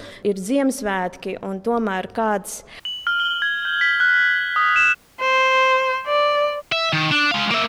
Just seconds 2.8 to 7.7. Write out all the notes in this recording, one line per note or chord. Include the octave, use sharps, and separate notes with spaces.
F#7
F6
G7
G#6
G6
B6
F#6
D#6
E7
C5
D5
E5
D#3
D4
G#3 F5
A#3 E5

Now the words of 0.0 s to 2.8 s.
ir Ziemassvētki, un tomēr kāds,